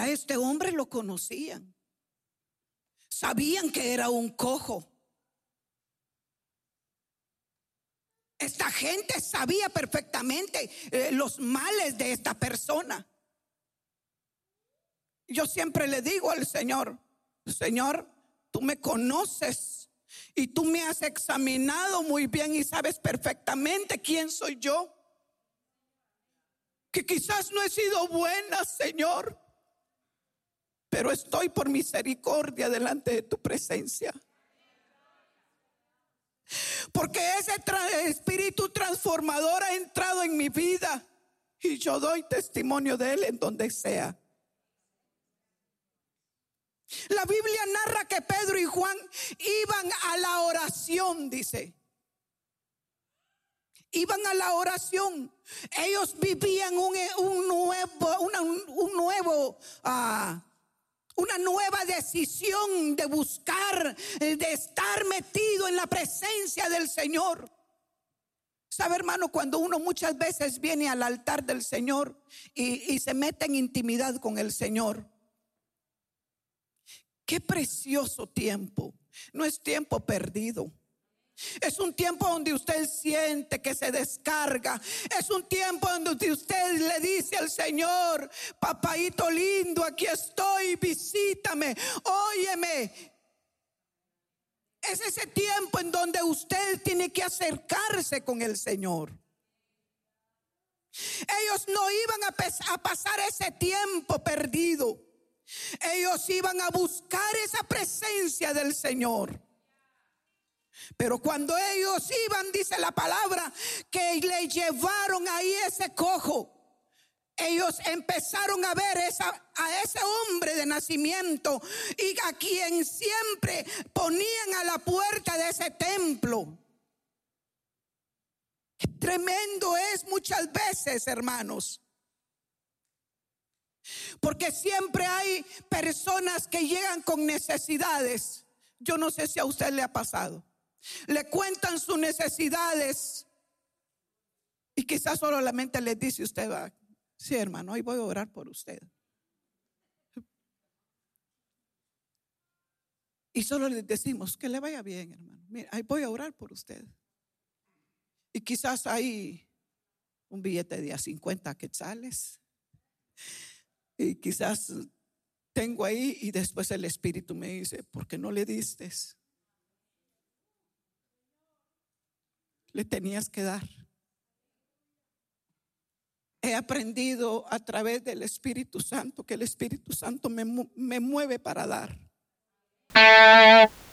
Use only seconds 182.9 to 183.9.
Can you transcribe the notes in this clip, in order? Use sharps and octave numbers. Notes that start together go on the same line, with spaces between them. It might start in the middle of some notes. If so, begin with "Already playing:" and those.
A3